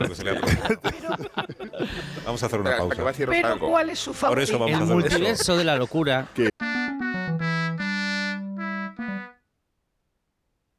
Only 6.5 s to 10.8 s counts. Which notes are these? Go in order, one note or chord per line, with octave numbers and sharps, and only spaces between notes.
A#3 D4
B3
C#4
B3 F#4
F#3
E3
E3 E4
G3 D4
E4
A#3 B3
G3